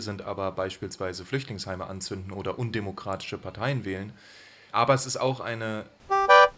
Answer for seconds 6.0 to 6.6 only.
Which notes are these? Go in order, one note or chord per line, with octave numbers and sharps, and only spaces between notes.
G4
B4 D5 G5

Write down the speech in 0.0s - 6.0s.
sind, aber beispielsweise Flüchtlingsheime anzünden oder undemokratische Parteien wählen. Aber es ist auch eine